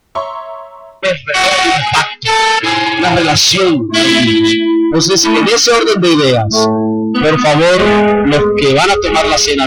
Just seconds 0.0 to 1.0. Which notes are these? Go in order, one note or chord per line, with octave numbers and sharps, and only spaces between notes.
C#5 E5 A#5 C6 C#6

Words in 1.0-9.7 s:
es un pacto, una relación. Entonces, en ese orden de ideas, por favor, los que van a tomar la cena